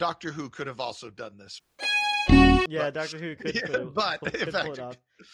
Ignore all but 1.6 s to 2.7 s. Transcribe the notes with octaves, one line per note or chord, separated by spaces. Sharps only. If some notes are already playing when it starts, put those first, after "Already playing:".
G#5
D#1 C#4 F#4